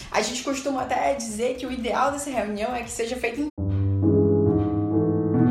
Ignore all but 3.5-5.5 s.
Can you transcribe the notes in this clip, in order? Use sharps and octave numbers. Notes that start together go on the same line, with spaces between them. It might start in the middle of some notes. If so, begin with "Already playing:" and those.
G2
E3 G#3 C#4
G#2
E3 A3
B2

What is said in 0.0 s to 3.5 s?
A gente costuma até dizer que o ideal dessa reunião é que seja feito em